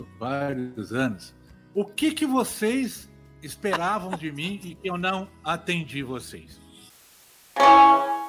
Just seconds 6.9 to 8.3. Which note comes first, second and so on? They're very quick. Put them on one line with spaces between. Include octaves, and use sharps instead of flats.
C#3 C#4 E3